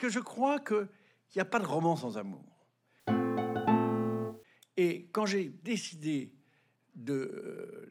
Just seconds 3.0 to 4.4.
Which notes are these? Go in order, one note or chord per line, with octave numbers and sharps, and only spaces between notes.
A#2 A3 C4 F#5
F#5
F#5
A#2 A3 C4 A5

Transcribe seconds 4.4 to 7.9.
Et quand j'ai décidé de euh,